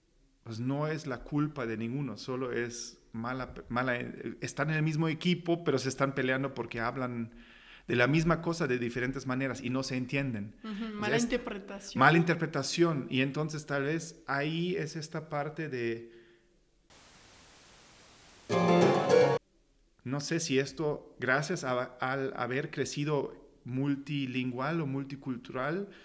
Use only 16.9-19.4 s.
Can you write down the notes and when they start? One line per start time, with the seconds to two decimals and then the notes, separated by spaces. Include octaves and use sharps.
18.50 D#2 F3 G4 G#4 D5
18.68 F3 F4 A4 D5
18.81 C#3 E3 G3 C4 G4
18.94 F#3
19.09 A#4 B4 C#5 D5
19.21 C#3